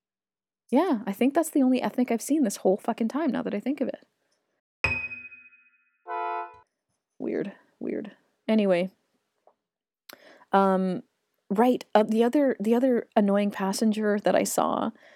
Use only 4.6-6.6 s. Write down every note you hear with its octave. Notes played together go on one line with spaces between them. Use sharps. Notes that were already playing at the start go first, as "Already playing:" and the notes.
D#7
F4 A4 B4